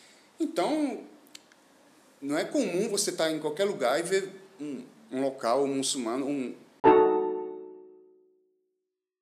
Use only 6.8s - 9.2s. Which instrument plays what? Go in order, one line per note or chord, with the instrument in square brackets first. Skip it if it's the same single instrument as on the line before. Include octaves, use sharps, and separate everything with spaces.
[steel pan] D#4 F#4 A4 A5 A#5